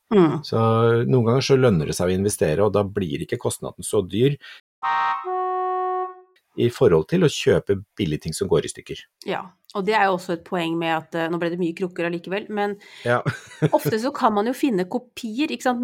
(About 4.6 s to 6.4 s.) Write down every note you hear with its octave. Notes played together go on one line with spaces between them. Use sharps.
G5 A#5 C6 C#6 D#6 E6
F#4